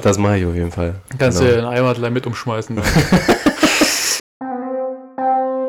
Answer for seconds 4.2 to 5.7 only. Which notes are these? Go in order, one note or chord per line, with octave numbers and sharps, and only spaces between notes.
C4
B3
C4
C4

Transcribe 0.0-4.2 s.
das mache ich auf jeden Fall. Kannst Genau. du den Eimer mit umschmeißen.